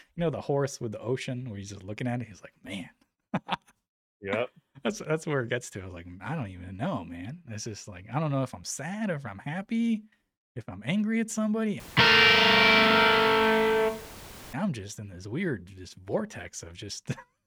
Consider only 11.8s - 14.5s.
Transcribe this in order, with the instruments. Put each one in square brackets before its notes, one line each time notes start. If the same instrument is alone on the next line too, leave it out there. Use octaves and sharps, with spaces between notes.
[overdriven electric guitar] A3 A#4